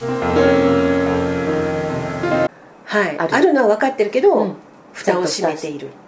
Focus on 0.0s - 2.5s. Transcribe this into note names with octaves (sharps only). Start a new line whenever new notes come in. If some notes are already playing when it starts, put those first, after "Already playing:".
Already playing: C3 A#3
C4
F2
C4
A#3 C#4
C3
F2
D#3
C3
F4
C4 D#4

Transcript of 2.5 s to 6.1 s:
はい。あるのは分かってるけど、うん、蓋を閉めているっ